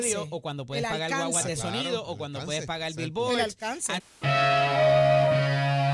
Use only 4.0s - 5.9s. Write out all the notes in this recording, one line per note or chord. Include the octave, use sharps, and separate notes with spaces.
C#3 E5
D#5
C#3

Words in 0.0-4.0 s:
medio o cuando puedes El pagar alcance. guaguas de Ah, claro, sonido o cuando alcance, puedes pagar es el alcance, ¿no?